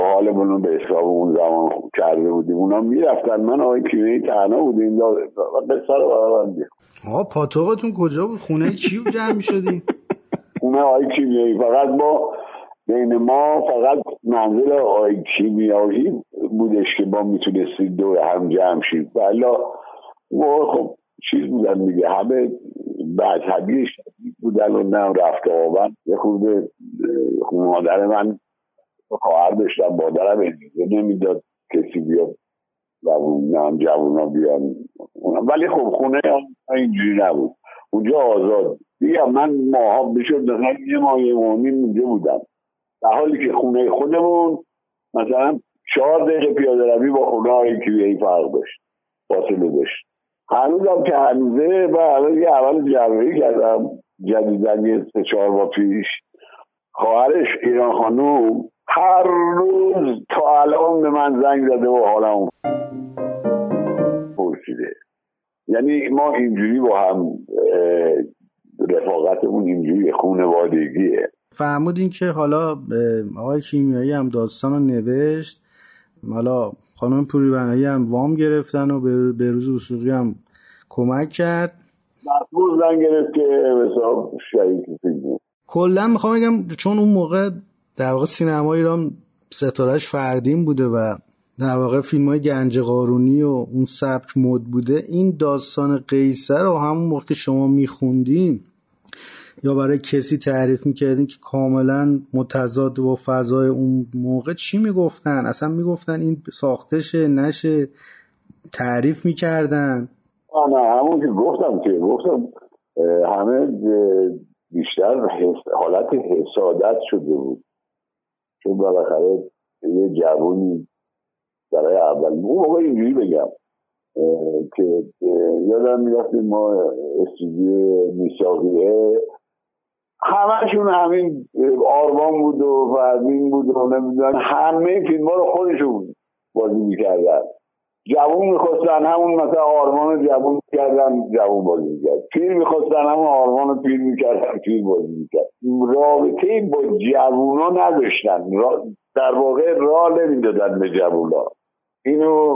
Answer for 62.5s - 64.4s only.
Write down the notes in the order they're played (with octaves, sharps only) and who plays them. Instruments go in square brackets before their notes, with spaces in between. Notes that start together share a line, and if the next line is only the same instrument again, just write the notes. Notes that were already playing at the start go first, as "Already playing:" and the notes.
[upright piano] C3 D5 F5
C3
C3 C5 D#5
G#3 A#4 D5
D#3 C5 D#5
C5
D#3 A#4 D5